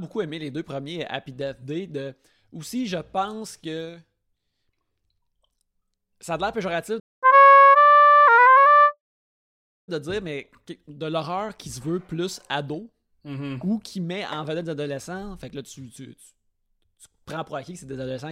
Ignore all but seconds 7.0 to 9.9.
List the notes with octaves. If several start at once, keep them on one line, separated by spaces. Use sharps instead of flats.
C5
C#5
D5
A#4
B4
C5
C#5
D5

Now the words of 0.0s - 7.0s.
beaucoup aimé les deux premiers Happy Death Day. De... Aussi, je pense que. Ça a l'air péjoratif